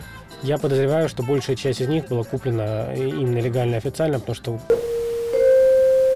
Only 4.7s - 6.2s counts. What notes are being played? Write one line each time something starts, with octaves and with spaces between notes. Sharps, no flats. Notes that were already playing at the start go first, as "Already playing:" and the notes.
Already playing: A#4
C5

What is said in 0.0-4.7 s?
Я подозреваю, что большая часть из них была куплена именно легально и официально, потому что